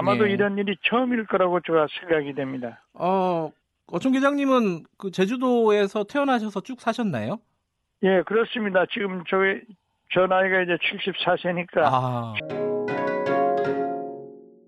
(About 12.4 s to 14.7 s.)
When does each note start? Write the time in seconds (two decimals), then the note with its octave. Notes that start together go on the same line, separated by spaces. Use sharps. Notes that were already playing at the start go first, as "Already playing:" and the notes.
Already playing: D#3 C#4
12.50 B2 G#3 B3
12.88 C#3 F#3 B3 D#4 B4
12.97 C#5
13.07 B4
13.26 C#3 F#3 A#3 C#4 F4 C#5
13.57 G#4
13.64 C#3 F3 A#4